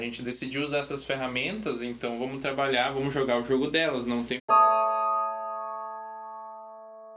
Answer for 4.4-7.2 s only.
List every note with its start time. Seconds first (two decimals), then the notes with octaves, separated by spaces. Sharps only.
4.48 A3 C#5 D#6